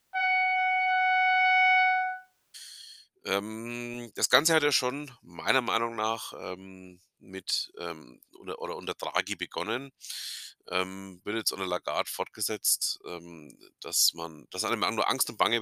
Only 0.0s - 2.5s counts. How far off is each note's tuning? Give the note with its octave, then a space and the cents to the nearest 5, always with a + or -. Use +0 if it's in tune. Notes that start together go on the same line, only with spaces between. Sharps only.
F#5 +10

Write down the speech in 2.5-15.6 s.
Ähm, das Ganze hat ja schon meiner Meinung nach ähm, mit ähm, oder, oder unter Draghi begonnen, ähm, wird jetzt unter Lagarde fortgesetzt, ähm, dass man, dass einem nur Angst und Bange